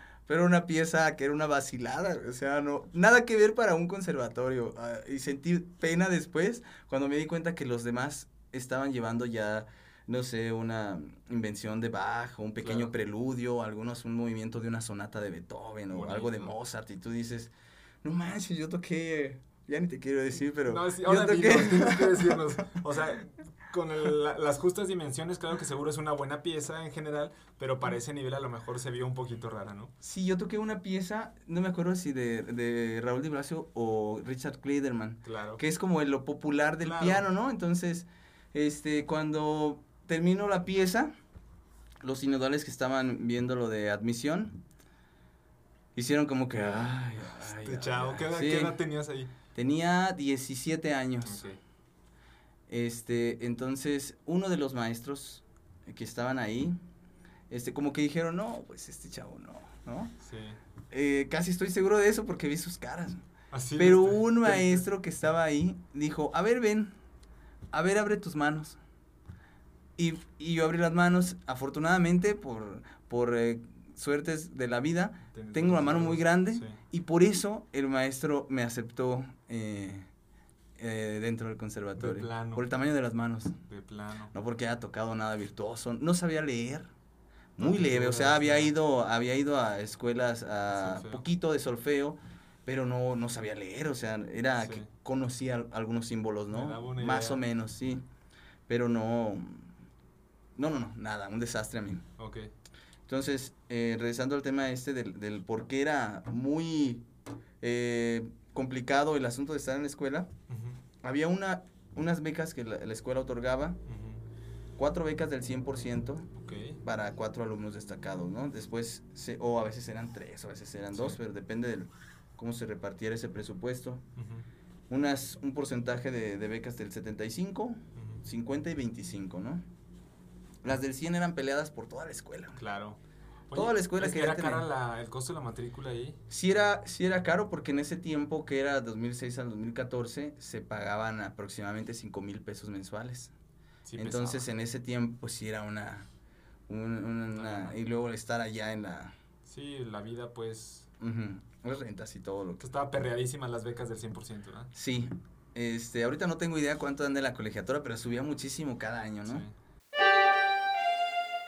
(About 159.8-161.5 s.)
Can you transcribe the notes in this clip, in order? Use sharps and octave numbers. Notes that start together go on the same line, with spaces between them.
G4 D5
G5
F5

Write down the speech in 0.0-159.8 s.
pero una pieza que era una vacilada, o sea, no, nada que ver para un conservatorio. Uh, y sentí pena después cuando me di cuenta que los demás estaban llevando ya, no sé, una invención de Bach, o un pequeño claro. preludio, algunos un movimiento de una sonata de Beethoven o Bonito. algo de Mozart, y tú dices, no manches, yo toqué ya ni te quiero decir, pero. No, sí, ahora toqué... dinos, tienes que decirnos. O sea, con el, la, las justas dimensiones, claro que seguro es una buena pieza en general, pero para ese nivel a lo mejor se vio un poquito rara, ¿no? Sí, yo toqué una pieza, no me acuerdo si de, de Raúl Di Blasio o Richard Kleiderman. Claro. Que es como lo popular del claro. piano, ¿no? Entonces, este, cuando termino la pieza, los sinodales que estaban viendo lo de admisión, hicieron como que, ay, ay, este chavo, ¿qué, sí. ¿qué edad tenías ahí? Tenía 17 años. Okay. Este, entonces, uno de los maestros que estaban ahí, este, como que dijeron, no, pues este chavo no, ¿no? Sí. Eh, casi estoy seguro de eso porque vi sus caras. Así Pero un maestro que estaba ahí dijo, a ver, ven, a ver, abre tus manos. Y, y yo abrí las manos, afortunadamente, por, por eh, suertes de la vida, tengo la mano muy grande sí. y por eso el maestro me aceptó eh, eh, dentro del conservatorio. De plano. Por el tamaño de las manos. De plano. No porque haya tocado nada virtuoso. No sabía leer. Muy leve. O sea, había ido, había ido a escuelas a Solfeo. poquito de solfeo, pero no, no sabía leer. O sea, era Sí. que conocía al- algunos símbolos, ¿no? una Más idea. o menos, sí. Pero no. No, no, no, nada, un desastre a mí. Ok. Entonces, eh, regresando al tema este del, del por qué era muy eh, complicado el asunto de estar en la escuela, había una, unas becas que la, la escuela otorgaba, cuatro becas del 100% Ok. para cuatro alumnos destacados, ¿no? Después, se, o a veces eran tres, a veces eran dos, pero depende de cómo se repartiera ese presupuesto. Unas, un porcentaje de, de becas del 75, ujú. 50 y 25, ¿no? Las del 100 eran peleadas por toda la escuela. Claro. Toda la escuela ¿es que era cara la- el costo de la matrícula ahí. Sí era, sí era caro porque en ese tiempo, que era 2006 al 2014, se pagaban aproximadamente 5 mil pesos mensuales. Sí Entonces pesaba. en ese tiempo pues sí era una, un- una- Lana. y luego estar allá en la, Sí, la vida pues... las rentas y todo lo que estaba perreadísima las becas del 100%, ¿verdad? Sí, este, ahorita no tengo idea cuánto dan de la colegiatura, pero subía muchísimo cada año, ¿no? Sí.